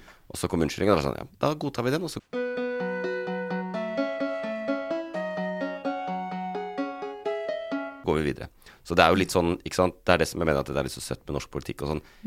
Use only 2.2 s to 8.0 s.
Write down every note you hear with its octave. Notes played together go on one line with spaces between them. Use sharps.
B3 B4
B3
F#3
F#4
F#3
F#3
A3 E5
C#4
C#4
A3
C#4
E4
F#3 D#5
F#3
C#4
C#4 F#5
F#3
F#3
G#4
C#4
G#4
G#4 E5
D#5
C#4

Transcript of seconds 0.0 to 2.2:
Og så kom unnskyldningen, og det var sånn Ja, da godtar vi den, og så